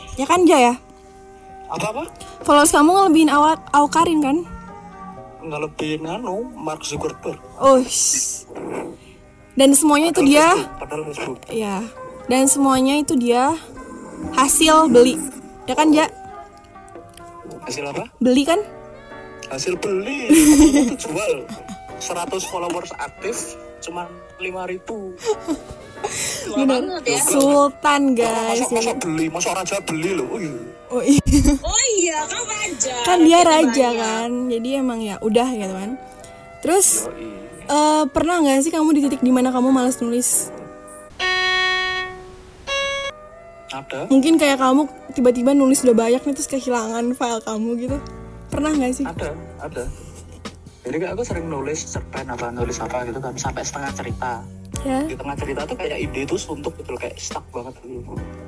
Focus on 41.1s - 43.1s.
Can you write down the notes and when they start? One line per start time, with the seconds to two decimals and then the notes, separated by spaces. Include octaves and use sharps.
41.20 F#4
42.67 C#5